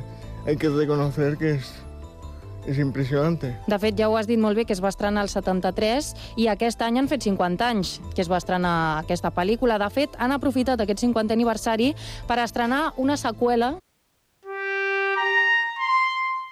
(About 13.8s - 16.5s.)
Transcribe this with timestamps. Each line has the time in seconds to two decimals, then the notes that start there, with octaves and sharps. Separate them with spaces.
14.45 G4
15.17 A#5
15.79 C6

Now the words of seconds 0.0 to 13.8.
hay que reconocer que es és impressionant. De fet, ja ho has dit molt bé, que es va estrenar el 73 i aquest any han fet 50 anys que es va estrenar aquesta pel·lícula. De fet, han aprofitat aquest 50 aniversari per estrenar una seqüela